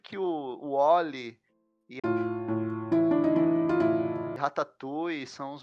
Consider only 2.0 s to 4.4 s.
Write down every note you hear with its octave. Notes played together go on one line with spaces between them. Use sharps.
A2 F4
A2
E3 E4
D4
D#4
E3 E4
F4
A2 E4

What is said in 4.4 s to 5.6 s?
Ratatouille são os